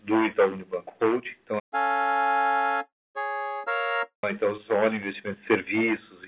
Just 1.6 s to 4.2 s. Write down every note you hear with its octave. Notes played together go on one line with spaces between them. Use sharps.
C#4 A4 F5 G#5
G#4 C#5
A#4 C#5 F5 A#5 E6 F6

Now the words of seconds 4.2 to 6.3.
a Itaú só olha investimento de serviços,